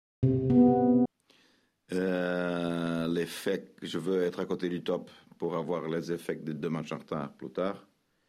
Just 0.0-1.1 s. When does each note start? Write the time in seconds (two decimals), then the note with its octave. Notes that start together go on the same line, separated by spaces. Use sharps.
0.23 C3
0.50 B3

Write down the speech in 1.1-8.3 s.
Euh, l'effet je veux être à côté du top pour avoir les effets des deux matchs en retard plus tard.